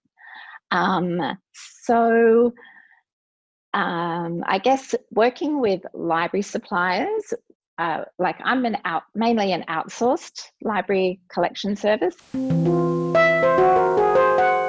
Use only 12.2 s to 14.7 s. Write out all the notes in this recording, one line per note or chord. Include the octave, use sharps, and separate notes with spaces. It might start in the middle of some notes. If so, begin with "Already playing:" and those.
C4
E3
F4
E5
C5
F#4
A#4
G#4
C5
F#5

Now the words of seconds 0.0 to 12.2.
Um, so, um, I guess working with library suppliers, uh, like I'm an out, mainly an outsourced library collection service.